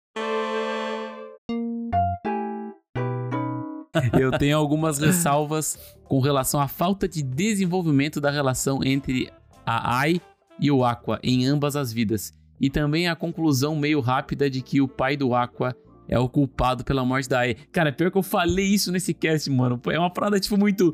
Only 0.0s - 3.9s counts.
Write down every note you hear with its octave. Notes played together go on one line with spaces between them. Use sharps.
A3 A4 C5 D5
A#3
F#2 F5
A3 E4 G4 G#5
B2 E4 G4 B4
C#4 D#4 B4